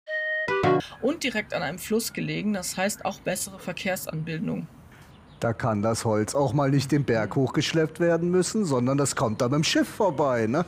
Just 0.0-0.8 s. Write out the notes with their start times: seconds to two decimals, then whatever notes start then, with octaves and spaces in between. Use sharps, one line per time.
0.07 D#5
0.48 G4 B4
0.63 B2 D3 F3 F#4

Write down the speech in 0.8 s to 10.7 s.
und direkt an einem Fluss gelegen, das heißt auch bessere Verkehrsanbindung. Da kann das Holz auch mal nicht den Berg hochgeschleppt werden müssen, sondern das kommt da mit dem Schiff vorbei, ne?